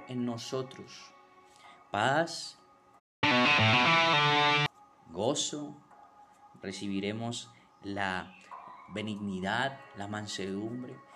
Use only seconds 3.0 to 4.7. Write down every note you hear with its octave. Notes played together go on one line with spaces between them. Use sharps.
D3
B2
D3
A2
B2
E3
D3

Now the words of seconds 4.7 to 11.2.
gozo, recibiremos la benignidad, la mansedumbre,